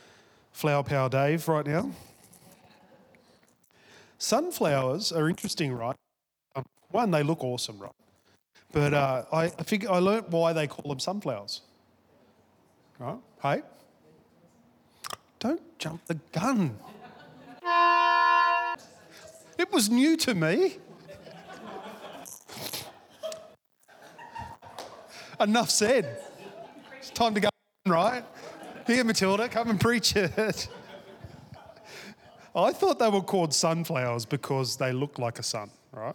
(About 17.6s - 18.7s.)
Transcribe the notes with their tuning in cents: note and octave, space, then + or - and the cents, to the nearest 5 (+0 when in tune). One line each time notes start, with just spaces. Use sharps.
F4 -15 B4 -40